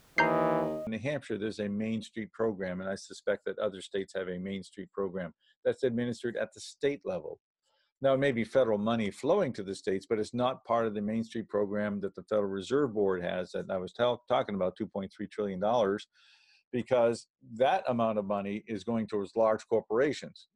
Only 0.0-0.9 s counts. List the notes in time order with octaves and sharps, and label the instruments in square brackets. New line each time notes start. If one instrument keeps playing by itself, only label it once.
[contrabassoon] D#2 [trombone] E3 [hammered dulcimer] D#5 [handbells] A#5 G6 C7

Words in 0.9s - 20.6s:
New Hampshire, there's a Main Street program, and I suspect that other states have a Main Street program that's administered at the state level. Now, it may be federal money flowing to the states, but it's not part of the Main Street program that the Federal Reserve Board has that I was talking about, $2.3 trillion, because that amount of money is going towards large corporations.